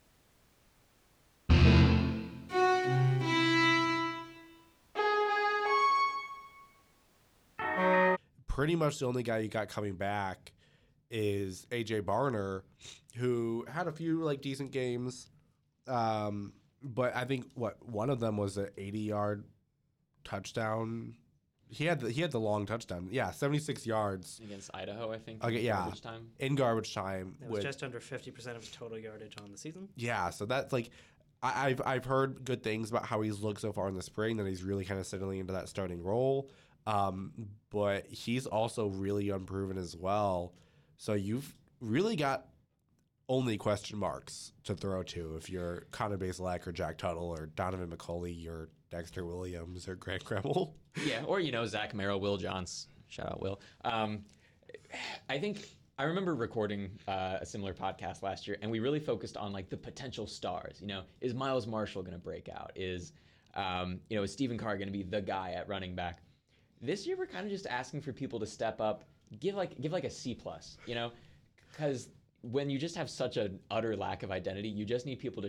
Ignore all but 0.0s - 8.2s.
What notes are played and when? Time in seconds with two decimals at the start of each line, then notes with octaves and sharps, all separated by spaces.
1.50 E2 C3 F3
1.65 A2
2.51 F#4
2.89 C3
3.24 E4
4.95 G#4
5.28 G#4
5.67 C#6
7.59 D#4 F#4 A4
7.77 F#3 D#4 F#4
7.93 B3 G#4 D#5